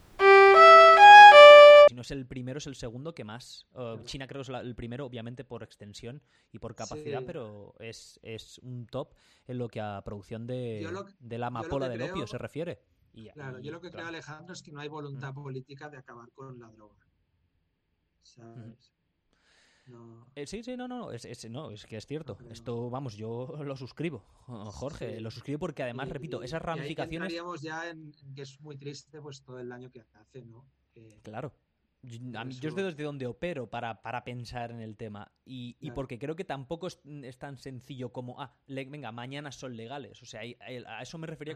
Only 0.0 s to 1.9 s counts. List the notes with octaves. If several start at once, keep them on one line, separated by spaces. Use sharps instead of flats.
G4
E5
G#5
D5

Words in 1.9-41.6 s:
si no es el primero, es el segundo que más. China creo que es el primero, obviamente por extensión y por capacidad, pero es, es un top en lo que a producción de, de la amapola del opio se refiere. claro, yo lo que creo, Alejandro, es que no hay voluntad política de acabar con la droga. ¿Sabes? Eh, sí, sí, no, no, es, no, es que es cierto. Esto, vamos, yo lo suscribo, Jorge, lo suscribo porque además, repito, esas ramificaciones... Y ahí ya en, que es muy triste pues todo el daño que hace, ¿no? claro. Yo, es de desde donde opero para, para, pensar en el tema. Y, y porque creo que tampoco es, tan sencillo como, ah, venga, mañana son legales. O sea, a eso me refería